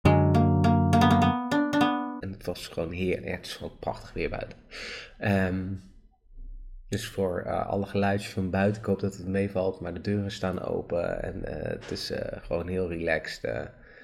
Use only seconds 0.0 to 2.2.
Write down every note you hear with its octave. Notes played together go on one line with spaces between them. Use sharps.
F#2 D3 F#3 G#3
A#3
A#3
A#3
B3
A#3
B3
D4
D4
B3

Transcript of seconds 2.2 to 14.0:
En het was gewoon heerlijk. het is gewoon prachtig weer buiten. Um, dus voor uh, alle geluidjes van buiten, ik hoop dat het meevalt. Maar de deuren staan open en uh, het is gewoon heel relaxed.